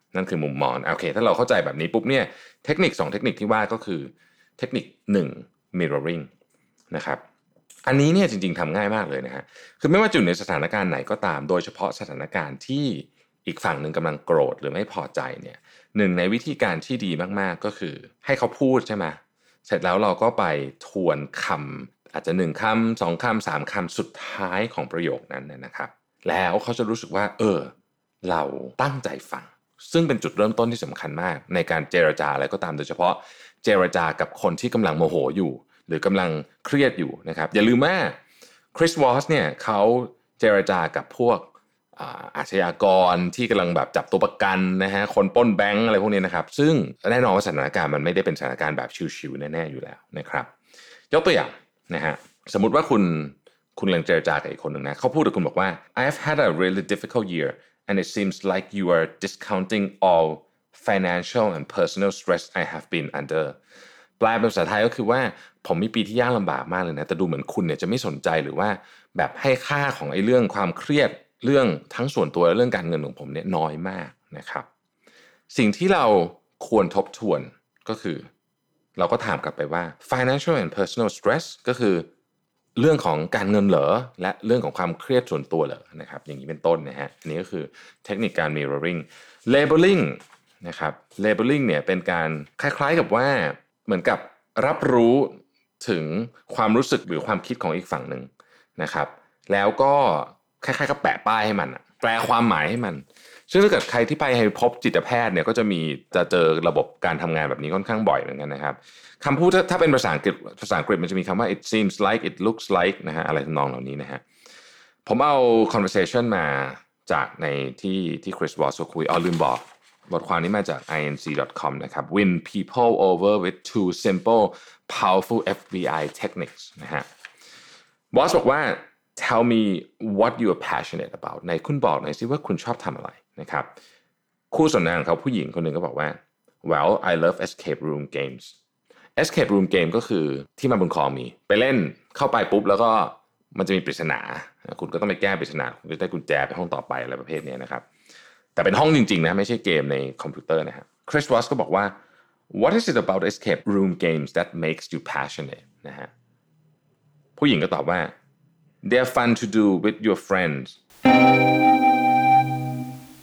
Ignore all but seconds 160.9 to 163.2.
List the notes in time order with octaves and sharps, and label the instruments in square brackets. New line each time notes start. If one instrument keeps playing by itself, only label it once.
[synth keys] C3 B3 D#4 [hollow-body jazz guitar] C4 [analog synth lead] G5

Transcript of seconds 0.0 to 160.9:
นั่นคือมุมมองโอเค ถ้าเราเข้าใจแบบนี้ปุ๊บเนี่ย เทคนิค 2 เทคนิคที่ว่าก็คือ เทคนิค 1 mirroring นะครับอันนี้เนี่ยจริงๆทำง่ายมากเลยนะฮะคือไม่ว่าจะอยู่ในสถานการณ์ไหนก็ตาม โดยเฉพาะสถานการณ์ที่อีกฝั่งหนึ่งกำลังโกรธหรือไม่พอใจเนี่ยหนึ่งในวิธีการที่ดีมากๆก็คือ ให้เขาพูดใช่ไหมเสร็จแล้วเราก็ไปทวนคำอาจจะหนึ่งคำสองคำสามคำสุดท้ายของประโยคนั้นนะครับแล้วเขาจะรู้สึกว่า เออเราตั้งใจฟังซึ่งเป็นจุดเริ่มต้นที่สำคัญมาก ในการเจรจาอะไรก็ตามโดยเฉพาะเจรจากับคนที่กำลังโมโหอยู่หรือกำลังเครียดอยู่นะครับอย่าลืมว่าคริสวอสเนี่ยเขาเจรจากับพวกอาชญากรที่กำลังแบบจับตัวประกันนะฮะคนป้นแบงก์อะไรพวกนี้นะครับ ซึ่งแน่นอนว่าสถานการณ์มันไม่ได้เป็นสถานการณ์แบบชิวๆแน่ๆอยู่แล้วนะครับยกตัวอย่างนะฮะสมมติว่าคุณคุณกำลังเจรจากับอีกคนหนึ่งนะเขาพูดกับคุณบอกว่า I've had a really difficult year and it seems like you are discounting all financial and personal stress I have been under แปลเป็นภาษาไทยก็คือว่าผมมีปีที่ยากลำบากมากเลยนะแต่ดูเหมือนคุณเนี่ยจะไม่สนใจหรือว่าแบบให้ค่าของไอ้เรื่องความเครียดเรื่องทั้งส่วนตัวและเรื่องการเงินของผมเนี่ยน้อยมากนะครับสิ่งที่เราควรทบทวนก็คือ เราก็ถามกลับไปว่า financial and personal stress ก็คือ เรื่องของการเงินเหรอและเรื่องของความเครียดส่วนตัวเหรอนะครับ อย่างนี้เป็นต้นนะฮะอันนี้ก็คือ เทคนิคการ mirroring labeling นะครับ labeling เนี่ยเป็นการ คล้ายๆกับว่าเหมือนกับรับรู้ถึงความรู้สึกหรือความคิดของอีกฝั่งหนึ่งนะครับแล้วก็คล้ายๆกับแปะป้ายให้มันแปลความหมายให้มันซึ่งถ้าเกิดใครที่ไปให้พบจิตแพทย์เนี่ยก็จะมีจะเจอระบบการทำงานแบบนี้ค่อนข้างบ่อยเหมือนกันนะครับ คำพูดถ้าเป็นภาษาอังกฤษภาษาอังกฤษมันจะมีคำว่า it seems like it looks like นะฮะอะไรทำนองเหล่านี้นะฮะ ผมเอา conversation มา จากในที่ที่คริสวอสคุยอ๋อลืมบอก บทความนี้มาจาก inc.com นะครับ win people over with two simple powerful FBI techniques นะฮะ บอสบอกว่า tell me what you are passionate about ในคุณบอกหน่อยสิว่าคุณชอบทำอะไร นะครับคู่สนทนาของเขาผู้หญิงคนหนึ่งก็บอกว่า well I love escape room games escape room game ก็คือ ที่มาบนคอมี ไปเล่นเข้าไปปุ๊บแล้วก็มันจะมีปริศนาคุณก็ต้องไปแก้ปริศนาคุณจะได้กุญแจไปห้องต่อไปอะไรประเภทนี้นะครับแต่เป็นห้องจริงๆนะไม่ใช่เกมในคอมพิวเตอร์นะฮะคริสวอสก็บอกว่า what is it about escape room games that makes you passionate นะฮะ ผู้หญิงก็ตอบว่า they are fun to do with your friends